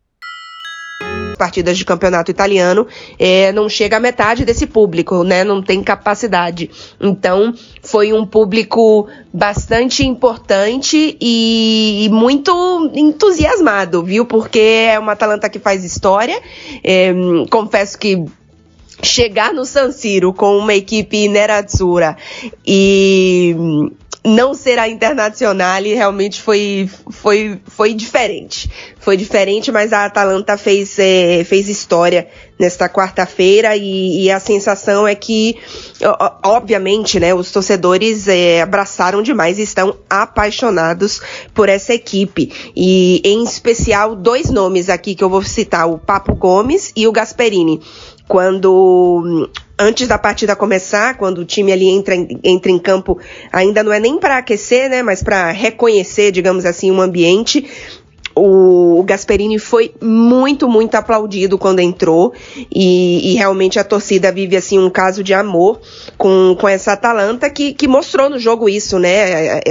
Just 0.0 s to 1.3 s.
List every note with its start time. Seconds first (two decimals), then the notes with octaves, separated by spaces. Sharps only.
0.22 E6 F6 B6
0.60 G#6 F#7
1.01 F2 F#3 A3 G#4 A6 D#7